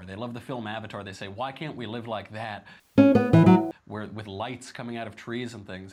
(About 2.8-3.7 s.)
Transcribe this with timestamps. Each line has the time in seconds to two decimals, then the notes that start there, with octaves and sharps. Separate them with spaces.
2.98 C#4
3.15 B3
3.33 E3
3.46 F#3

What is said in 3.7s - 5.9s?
where with lights coming out of trees and things?